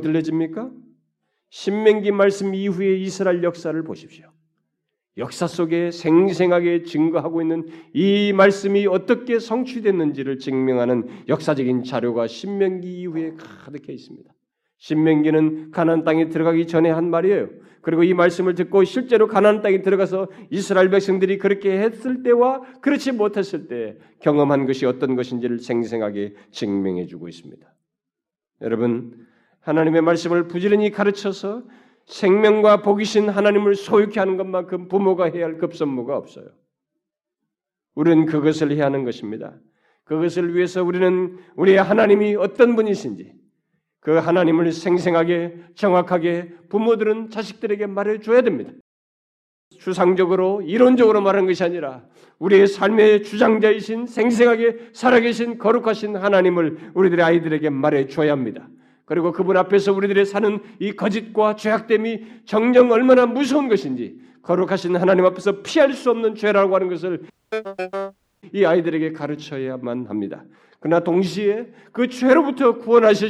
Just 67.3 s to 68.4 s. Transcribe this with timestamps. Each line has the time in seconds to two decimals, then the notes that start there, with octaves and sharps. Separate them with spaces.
67.52 A3
67.65 G3
67.79 F#3
67.93 G3